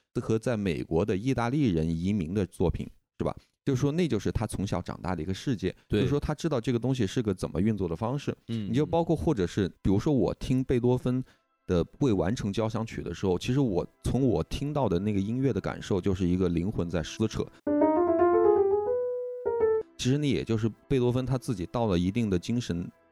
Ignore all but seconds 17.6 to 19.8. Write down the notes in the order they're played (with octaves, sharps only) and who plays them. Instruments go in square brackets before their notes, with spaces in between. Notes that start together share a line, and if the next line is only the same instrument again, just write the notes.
[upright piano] D4
D#4
F4
E4
F4
A4
G#4
G4
G#4
B4
A#4
A4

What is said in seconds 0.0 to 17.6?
和在美国的意大利人移民的作品，是吧？就是说，那就是他从小长大的一个世界。就是说，他知道这个东西是个怎么运作的方式。嗯，你就包括或者是，比如说我听贝多芬的未完成交响曲的时候，其实我从我听到的那个音乐的感受，就是一个灵魂在撕扯。